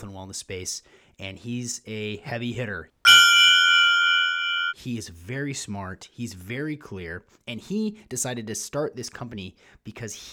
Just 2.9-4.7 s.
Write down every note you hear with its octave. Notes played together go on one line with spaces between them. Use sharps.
F6 F#6 D7 F#7 G7